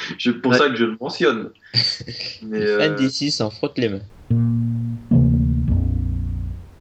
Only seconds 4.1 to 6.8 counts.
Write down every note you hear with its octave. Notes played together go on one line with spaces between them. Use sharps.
A#2
D2 C3 E3 A#3
A#1 F2